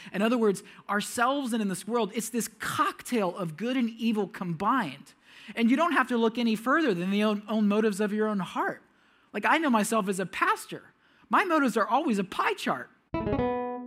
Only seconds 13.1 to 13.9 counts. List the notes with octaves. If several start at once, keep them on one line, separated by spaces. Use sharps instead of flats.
E4
A3
G#3
C#4
B3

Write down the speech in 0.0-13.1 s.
In other words, ourselves and in this world, it's this cocktail of good and evil combined. And you don't have to look any further than the own, own motives of your own heart. Like I know myself as a pastor. My motives are always a pie chart.